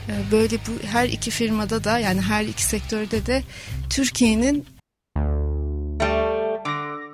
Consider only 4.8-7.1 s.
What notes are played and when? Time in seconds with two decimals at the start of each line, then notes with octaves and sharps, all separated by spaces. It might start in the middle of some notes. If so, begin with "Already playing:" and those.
5.16 D2
6.00 G3 A3
6.65 D3 D6 A#6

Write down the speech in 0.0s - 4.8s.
E, böyle bu her iki firmada da yani her iki sektörde de Türkiye'nin